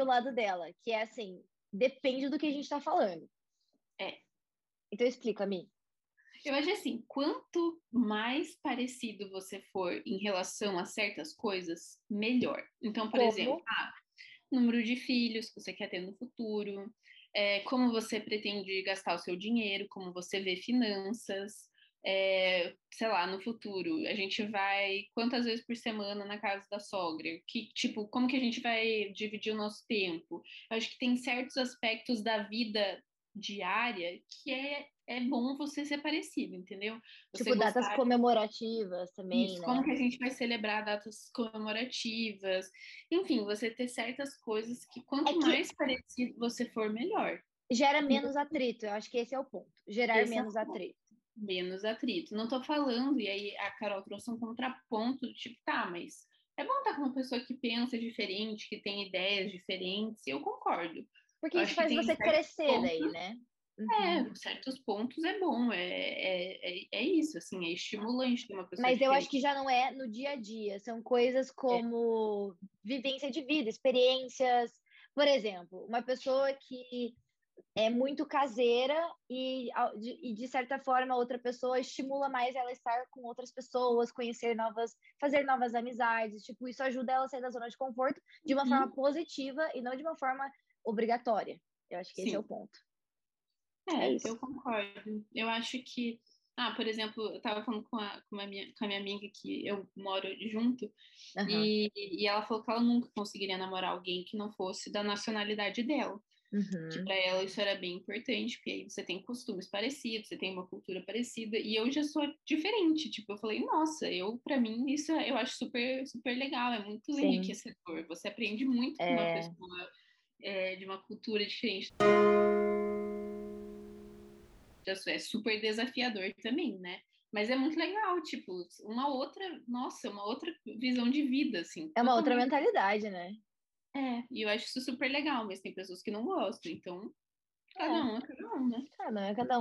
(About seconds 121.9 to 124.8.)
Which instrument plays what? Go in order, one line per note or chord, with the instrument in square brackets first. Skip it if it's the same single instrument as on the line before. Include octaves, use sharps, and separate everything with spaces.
[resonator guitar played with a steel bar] G#3 F4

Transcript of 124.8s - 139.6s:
da sua, é super desafiador também, né? Mas é muito legal, tipo, uma outra, nossa, uma outra visão de vida, assim. É uma outra mentalidade, né? É, e eu acho isso super legal, mas tem pessoas que não gostam, então Cada é. um é cada um, né? Cada um é cada